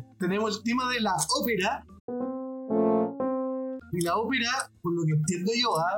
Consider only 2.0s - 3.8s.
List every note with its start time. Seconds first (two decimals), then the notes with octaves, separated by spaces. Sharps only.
2.08 B3
2.20 C4
2.70 A#2 F3 A3 C#4
3.20 C4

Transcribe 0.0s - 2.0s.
tenemos el tema de la ópera,